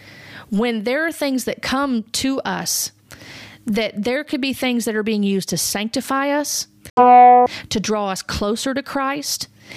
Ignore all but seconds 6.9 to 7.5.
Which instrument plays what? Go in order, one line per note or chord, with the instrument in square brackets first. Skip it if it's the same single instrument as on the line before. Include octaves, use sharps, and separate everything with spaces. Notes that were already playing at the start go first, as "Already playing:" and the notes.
[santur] B3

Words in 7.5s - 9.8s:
to draw us closer to Christ,